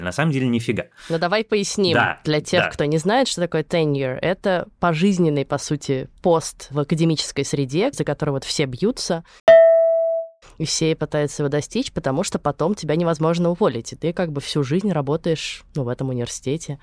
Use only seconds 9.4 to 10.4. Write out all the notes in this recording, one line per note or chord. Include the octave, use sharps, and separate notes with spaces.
E5